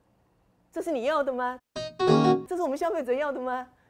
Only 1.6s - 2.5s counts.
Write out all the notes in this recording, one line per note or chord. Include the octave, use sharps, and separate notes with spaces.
D#4
F#4
D#3 A#3 C#4 G#4
F#4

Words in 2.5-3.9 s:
这是我们消费者要的吗？